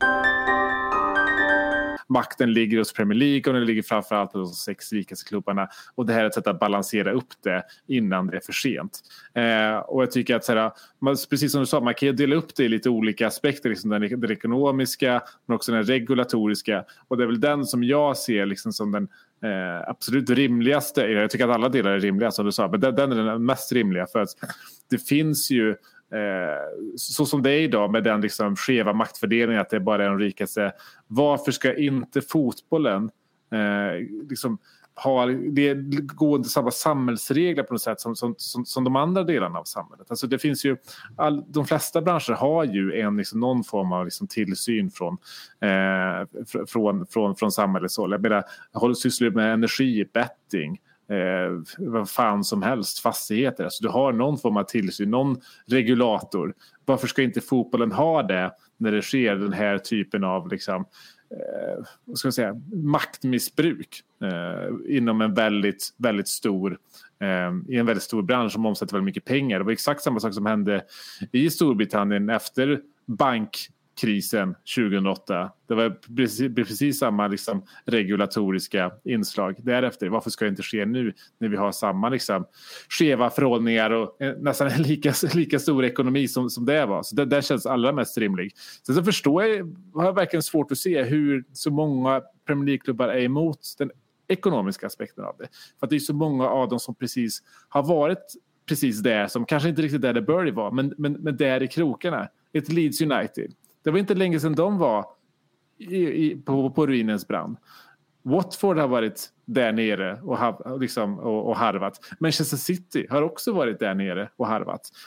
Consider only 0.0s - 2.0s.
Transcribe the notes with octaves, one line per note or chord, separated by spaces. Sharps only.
C4 G4 D5 G6
A6
C4 G4 D5 A#6
A6
G3 D4 A4 D#6
G6
A#6
G3 D4 A4 A6
G6
G6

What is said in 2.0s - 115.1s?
Makten ligger hos Premier League och den ligger framförallt hos de sex rikaste klubbarna. Och det här är ett sätt att balansera upp det innan det är för sent. Eh, och jag tycker att så här, man, precis som du sa, man kan dela upp det i lite olika aspekter. Liksom den, den ekonomiska men också den regulatoriska. Och det är väl den som jag ser liksom som den eh, absolut rimligaste. Jag tycker att alla delar är rimliga som du sa, men den, den är den mest rimliga. För att det finns ju Eh, så som det är idag med den liksom skeva maktfördelningen att det bara är de rikaste. Varför ska inte fotbollen eh, liksom ha det går under samma samhällsregler på något sätt som, som, som, som, de andra delarna av samhället. Alltså det finns ju, all, de flesta branscher har ju en, liksom, någon form av liksom, tillsyn från, eh, från, från, från samhällets håll. Jag menar, jag håller sysslar med energi, betting eh, vad fan som helst, fastigheter. Alltså du har någon form av tillsyn, någon regulator. Varför ska inte fotbollen ha det när det sker den här typen av liksom, eh, vad ska jag säga, maktmissbruk eh, inom en väldigt, väldigt stor eh, i en väldigt stor bransch som omsätter väldigt mycket pengar. Det var exakt samma sak som hände i Storbritannien efter bank krisen 2008. Det var precis, precis samma liksom, regulatoriska inslag därefter. Varför ska det inte ske nu när vi har samma liksom, skeva förhållningar och eh, nästan en lika, lika stor ekonomi som, som det var. Så det det känns allra mest rimligt. Sen så förstår jag, har jag verkligen svårt att se hur så många Premier League-klubbar är emot den ekonomiska aspekten av det. För att det är så många av dem som precis har varit precis där som kanske inte riktigt där det bör vara men, men, men där i krokarna. Ett Leeds United. Det var inte länge sedan de var i, i, på, på ruinens brand. Watford har varit där nere och, hav, liksom, och, och harvat. Manchester City har också varit där nere och harvat.